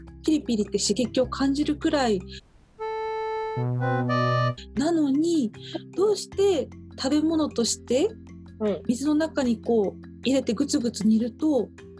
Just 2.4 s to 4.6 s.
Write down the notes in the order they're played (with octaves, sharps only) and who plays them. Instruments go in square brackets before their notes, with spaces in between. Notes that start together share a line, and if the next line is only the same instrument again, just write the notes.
[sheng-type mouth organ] A4
[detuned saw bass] B2
[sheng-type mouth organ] C4 B4
D5 D#5